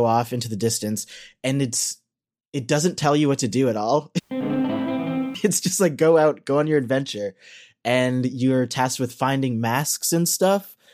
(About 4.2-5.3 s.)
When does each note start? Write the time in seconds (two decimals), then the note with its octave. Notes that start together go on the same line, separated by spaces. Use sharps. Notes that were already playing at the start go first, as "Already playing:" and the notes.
4.31 C4
4.41 D3 G#3 B3
4.50 C4
4.64 D4
4.68 A2 C4 E4
4.88 C4
4.98 E3 B3
5.07 C4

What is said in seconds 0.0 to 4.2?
off into the distance, and it's it doesn't tell you what to do at all.